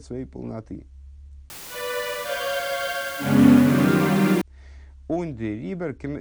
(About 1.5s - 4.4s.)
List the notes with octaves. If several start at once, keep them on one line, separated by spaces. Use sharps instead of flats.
B4 D5
C#5 F5 G6
F#2 C#3 G#3 B3 C#4 D4
D#3 F#3 G3 F4 G4